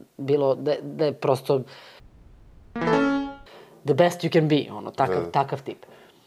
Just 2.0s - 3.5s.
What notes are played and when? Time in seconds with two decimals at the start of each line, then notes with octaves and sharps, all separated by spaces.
2.76 A#3
2.81 E3
2.87 A4
2.93 C#4